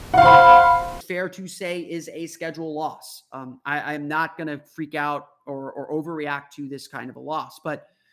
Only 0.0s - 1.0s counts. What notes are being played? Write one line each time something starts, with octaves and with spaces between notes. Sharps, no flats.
C5 F5 F#5 B5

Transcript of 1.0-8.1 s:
fair to say is a schedule loss. Um, I, am not going to freak out or, or overreact to this kind of a loss, but